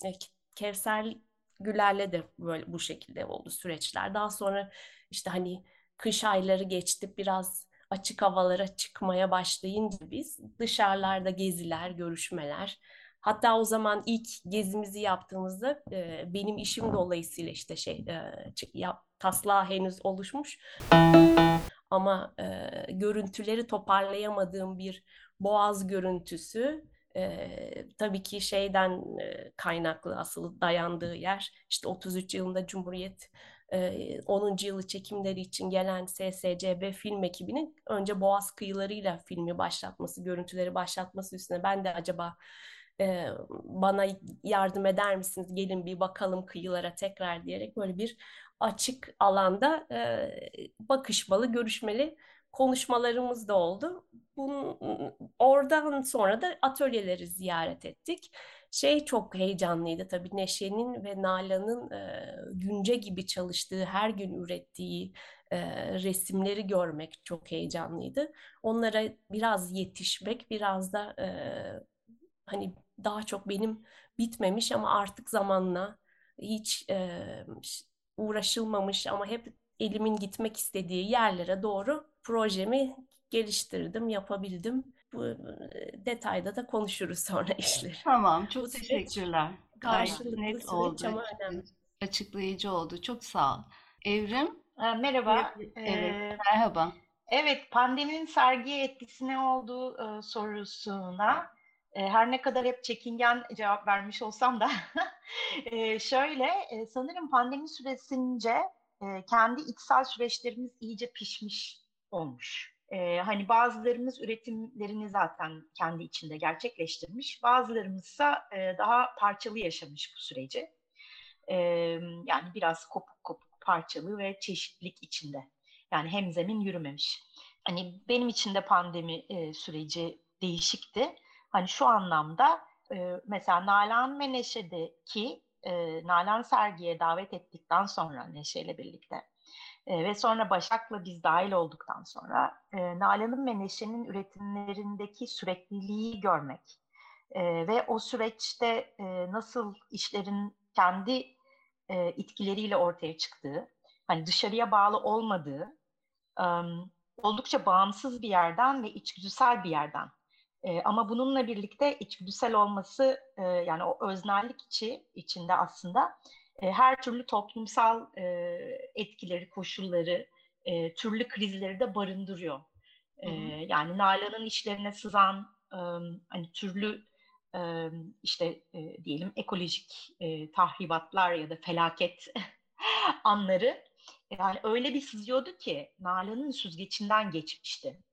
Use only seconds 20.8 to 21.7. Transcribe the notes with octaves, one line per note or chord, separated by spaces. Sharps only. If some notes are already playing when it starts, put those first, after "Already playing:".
E3
E4
E3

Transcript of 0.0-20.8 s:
E, Kevser Güler'le de böyle bu şekilde oldu süreçler. Daha sonra işte hani kış ayları geçti biraz açık havalara çıkmaya başlayınca biz dışarılarda geziler, görüşmeler, Hatta o zaman ilk gezimizi yaptığımızda e, benim işim dolayısıyla işte şey e, ya, taslağı henüz oluşmuş